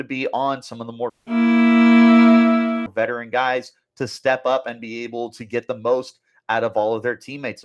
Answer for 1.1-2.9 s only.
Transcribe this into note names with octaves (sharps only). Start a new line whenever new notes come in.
A#3 E4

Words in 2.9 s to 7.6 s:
veteran guys to step up and be able to get the most out of all of their teammates